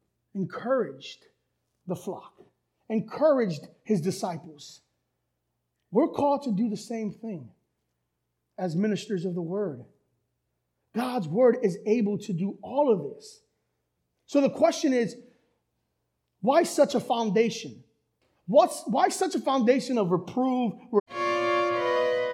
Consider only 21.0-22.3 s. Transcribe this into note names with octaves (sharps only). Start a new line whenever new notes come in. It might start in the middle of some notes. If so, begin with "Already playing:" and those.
F4 C#5 D5
B4 D#5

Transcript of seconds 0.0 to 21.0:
encouraged the flock, encouraged his disciples. We're called to do the same thing as ministers of the word. God's word is able to do all of this. So the question is why such a foundation? What's, why such a foundation of reprove,